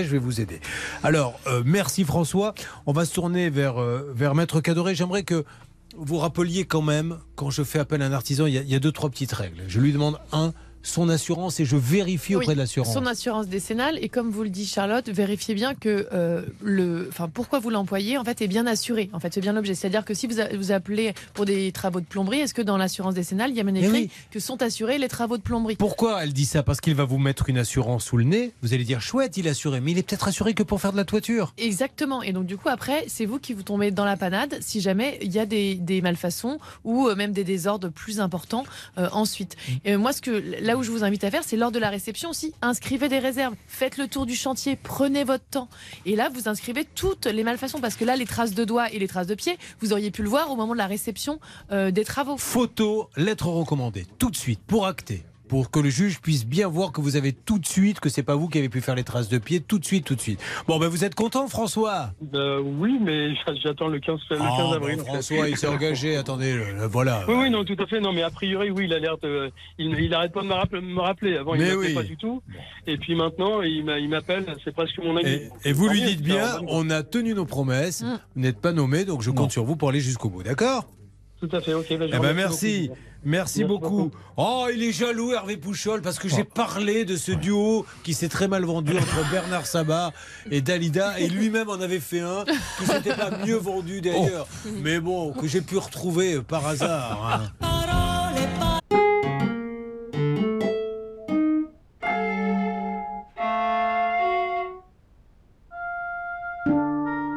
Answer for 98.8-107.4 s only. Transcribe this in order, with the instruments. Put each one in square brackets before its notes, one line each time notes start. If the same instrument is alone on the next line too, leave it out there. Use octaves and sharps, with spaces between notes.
[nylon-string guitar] G#4
C#3
A#3
D3
A3
E5
D#4
[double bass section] G3 [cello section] A4 [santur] F5 G#5
[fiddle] A3 [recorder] F5
[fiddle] F#4
[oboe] F5
[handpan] D4
[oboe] A#4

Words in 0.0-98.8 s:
je vais vous aider. Alors, euh, merci François. On va se tourner vers, euh, vers Maître Cadoré. J'aimerais que vous rappeliez quand même, quand je fais appel à un artisan, il y, a, il y a deux, trois petites règles. Je lui demande un, son assurance et je vérifie auprès Oui, de l'assurance. Son assurance décennale et comme vous le dit Charlotte, vérifiez bien que euh, le, enfin pourquoi vous l'employez en fait est bien assuré. En fait, c'est bien l'objet. C'est-à-dire que si vous a- vous appelez pour des travaux de plomberie, est-ce que dans l'assurance décennale il y a bien Mais écrit oui. que sont assurés les travaux de plomberie? Pourquoi elle dit ça? Parce qu'il va vous mettre une assurance sous le nez. Vous allez dire chouette, il est assuré, mais il est peut-être assuré que pour faire de la toiture. Exactement. Et donc, du coup, après, c'est vous qui vous tombez dans la panade si jamais il y a des, des malfaçons ou euh, même des désordres plus importants euh, ensuite. Et euh, moi, ce que, là où je vous invite à faire, c'est lors de la réception aussi. Inscrivez des réserves. Faites le tour du chantier. Prenez votre temps. Et là, vous inscrivez toutes les malfaçons parce que là, les traces de doigts et les traces de pieds, vous auriez pu le voir au moment de la réception euh, des travaux. Photo, lettre recommandée, tout de suite, pour acter. Pour que le juge puisse bien voir que vous avez tout de suite, que c'est pas vous qui avez pu faire les traces de pied, tout de suite, tout de suite. Bon, ben vous êtes content, François? Euh, oui, mais j'attends le 15, le 15 Ah, avril. François, il s'est engagé, attendez, le- le- voilà. Oui, oui, non, tout à fait. Non, mais a priori, oui, il a l'air de. Il, il arrête pas de me rappeler. Me rappeler. Avant, Mais il m'appelait oui. pas du tout. Et puis maintenant, il m'a- il m'appelle. C'est presque mon ami. Et, et vous lui Tant mieux, dites bien, on a tenu nos promesses, Mm. vous n'êtes pas nommé, donc je compte sur vous pour aller jusqu'au bout, d'accord? Tout à fait, ok. je Eh ben merci, beaucoup. merci beaucoup. Oh, il est jaloux Hervé Pouchol parce que j'ai parlé de ce duo qui s'est très mal vendu entre Bernard Sabat et Dalida et lui-même en avait fait un qui s'était pas mieux vendu d'ailleurs, mais bon que j'ai pu retrouver par hasard. hein.